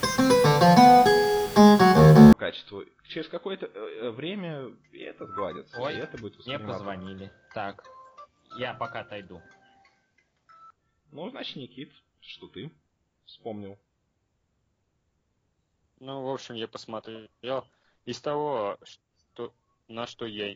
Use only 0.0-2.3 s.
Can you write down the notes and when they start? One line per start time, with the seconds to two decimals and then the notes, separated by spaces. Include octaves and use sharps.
0.03 C5
0.18 C4
0.30 B4
0.44 D3
0.61 F3
0.77 B3
1.06 G#4
1.56 G#3
1.80 F#3
1.95 D#2
2.16 D2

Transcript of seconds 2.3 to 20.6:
качеству. Через какое-то э, время и это сгладится, Ой, и это будет Мне восприниматься позвонили. Так, я пока отойду. Ну, значит, Никит, что ты вспомнил? Ну, в общем, я посмотрел. Из того, что, на что я